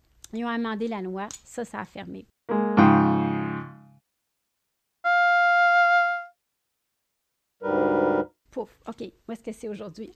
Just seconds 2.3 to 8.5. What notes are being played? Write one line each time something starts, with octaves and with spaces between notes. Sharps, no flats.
G#3 A#3
G#2 C#3 F3 G5 D#6
F5
D2 G#2 G3 A#4 B4